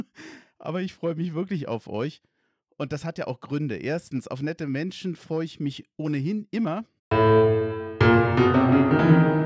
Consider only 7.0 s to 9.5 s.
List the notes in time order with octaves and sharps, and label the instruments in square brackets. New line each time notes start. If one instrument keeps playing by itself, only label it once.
[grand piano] A2
A#2
B2
C3
C#3
D#3
E3
D#3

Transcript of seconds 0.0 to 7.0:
Aber ich freue mich wirklich auf euch. Und das hat ja auch Gründe. Erstens, auf nette Menschen freue ich mich ohnehin immer.